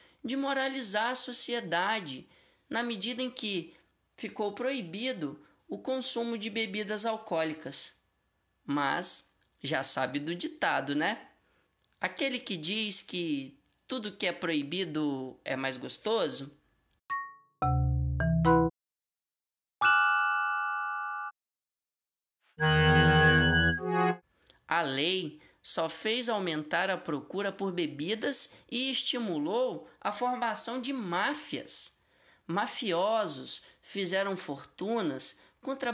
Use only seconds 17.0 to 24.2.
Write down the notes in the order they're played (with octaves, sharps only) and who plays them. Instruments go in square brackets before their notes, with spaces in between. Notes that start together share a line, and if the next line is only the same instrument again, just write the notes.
[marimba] C#6 A#6
D2 C3
E3
E4 B4 F#5 B5 C6 F#6
[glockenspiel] G#5 D6 F6 F#6 E7 F#7
[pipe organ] E2 F#6 [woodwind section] D#3 [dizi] G#6
[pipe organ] F3 F#4 G#4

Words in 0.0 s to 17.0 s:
de moralizar a sociedade, na medida em que ficou proibido o consumo de bebidas alcoólicas. Mas já sabe do ditado, né? Aquele que diz que tudo que é proibido é mais gostoso?